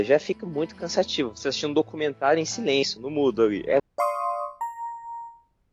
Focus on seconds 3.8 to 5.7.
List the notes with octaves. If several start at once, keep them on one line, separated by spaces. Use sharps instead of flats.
D5 F5 C6 C#6 D#6
A#5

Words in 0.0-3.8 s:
já fica muito cansativo. Você assistir um documentário em silêncio, no mudo ali. É